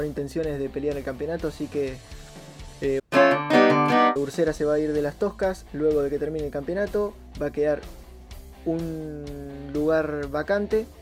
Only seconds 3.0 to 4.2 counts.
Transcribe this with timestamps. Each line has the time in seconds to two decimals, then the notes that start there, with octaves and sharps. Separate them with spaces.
3.12 F3 A3 C#4 F4
3.31 D3
3.50 G3 B3 D#4
3.70 D3
3.88 G3 B3 D#4